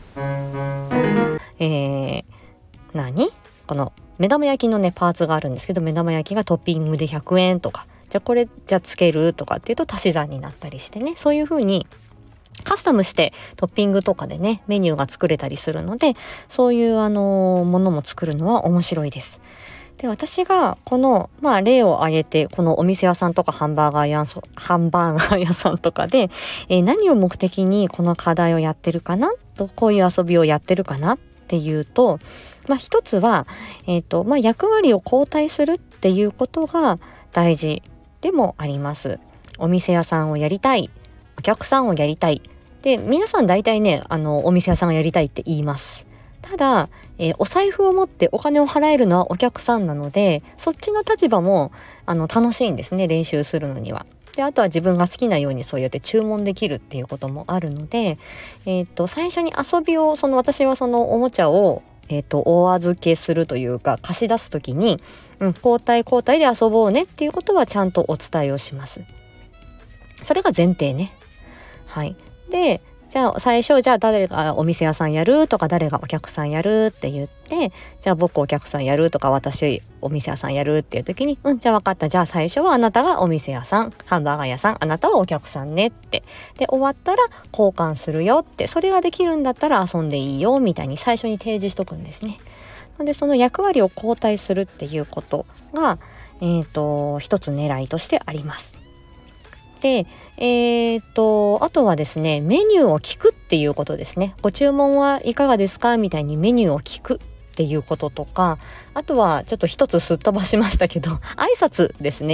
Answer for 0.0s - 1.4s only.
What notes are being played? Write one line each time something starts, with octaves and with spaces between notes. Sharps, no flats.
C#3
C#3
D#3 B3
G#3
A#3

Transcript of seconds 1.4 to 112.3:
えー、何？この目玉焼きのね、パーツがあるんですけど、目玉焼きがトッピングで100円とか、じゃあこれ、じゃあつけるとかっていうと足し算になったりしてね、そういう風に カスタムしてトッピングとかでね、メニューが作れたりするので、そういうあの、ものも作るのは面白いです。で、私がこの、まあ例を挙げて、このお店屋さんとかハンバーガー屋ハンバーガー屋さんとかで、えー、何を目的にこの課題をやってるかなと、こういう遊びをやってるかなっていうと、まあ一つは、えっ、ー、と、まあ役割を交代するっていうことが大事でもあります。お店屋さんをやりたい。お客さんをやりたい。で、皆さん大体ね、あの、お店屋さんをやりたいって言います。ただ、えー、お財布を持ってお金を払えるのはお客さんなので、そっちの立場も、あの、楽しいんですね、練習するのには。で、あとは自分が好きなようにそうやって注文できるっていうこともあるので、えっ、と、最初に遊びを、その私はそのおもちゃを、えっ、と、お預けするというか、貸し出すときに、うん、交代交代で遊ぼうねっていうことはちゃんとお伝えをします。それが前提ね。はい。で、じゃあ最初じゃあ誰がお店屋さんやるとか誰がお客さんやるって言ってじゃあ僕お客さんやるとか私お店屋さんやるっていう時にうんじゃあ分かったじゃあ最初はあなたがお店屋さんハンバーガー屋さんあなたはお客さんねってで終わったら交換するよってそれができるんだったら遊んでいいよみたいに最初に提示しとくんですね。でその役割を交代するっていうことが、えーと、と一つ狙いとしてあります。で、えー、っと、あとはですね、メニューを聞くっていうことですね。ご注文はいかがですかみたいにメニューを聞くっていうこととか、あとはちょっと一つすっ飛ばしましたけど、 挨拶ですね。